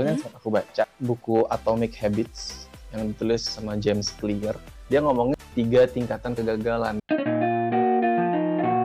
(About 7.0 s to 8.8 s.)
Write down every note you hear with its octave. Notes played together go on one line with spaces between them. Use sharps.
D#4
C#4
A#2 D#4
F4
A#3 F#4
F4
F3
D#4
F4
A#2 F#4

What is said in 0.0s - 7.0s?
Kalau ini yang sempat aku baca buku Atomic Habits yang ditulis sama James Clear. Dia ngomongnya tiga tingkatan kegagalan.